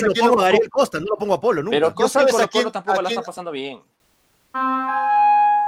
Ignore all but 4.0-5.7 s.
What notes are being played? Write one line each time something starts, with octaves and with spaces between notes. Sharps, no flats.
C4
G#5